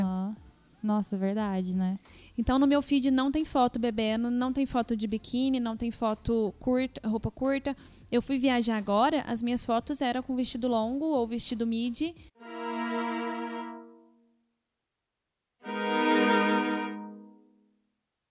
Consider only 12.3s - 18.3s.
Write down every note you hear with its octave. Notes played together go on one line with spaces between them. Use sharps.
A#3 E4 A#4
G#3 B3 D#4 A#4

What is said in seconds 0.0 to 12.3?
Aham. Nossa, verdade, né? Então no meu feed não tem foto bebendo, não tem foto de biquíni, não tem foto curta, roupa curta. Eu fui viajar agora, as minhas fotos eram com vestido longo ou vestido midi,